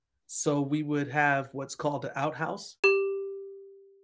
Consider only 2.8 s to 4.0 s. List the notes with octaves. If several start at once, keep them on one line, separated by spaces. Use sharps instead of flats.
G4